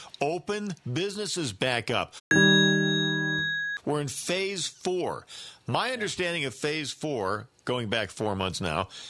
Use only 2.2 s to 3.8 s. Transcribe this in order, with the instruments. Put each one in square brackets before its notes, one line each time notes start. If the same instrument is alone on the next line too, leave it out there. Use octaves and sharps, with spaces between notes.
[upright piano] D#3 G3 [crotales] G#6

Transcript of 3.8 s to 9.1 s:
We're in phase four. My understanding of phase four, going back four months now,